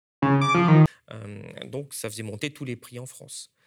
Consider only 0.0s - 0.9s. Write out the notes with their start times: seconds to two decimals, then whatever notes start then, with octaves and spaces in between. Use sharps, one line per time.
0.22 C#3
0.41 D6
0.55 F3
0.68 D#3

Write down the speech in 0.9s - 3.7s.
Euh, donc ça faisait monter tous les prix en France.